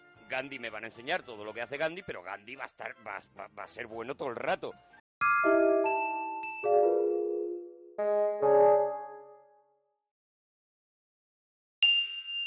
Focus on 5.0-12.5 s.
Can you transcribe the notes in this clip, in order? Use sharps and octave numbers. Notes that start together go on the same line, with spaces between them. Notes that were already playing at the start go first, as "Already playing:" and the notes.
D6 E6 F6 G#6 C7 D#7
D#4 E4 G4 D#5 E5
A5 E7
E7
F#4 G#4 D5 F5
F4 G#4 A#4 B4
G#3
C#3 D4 G#4
F7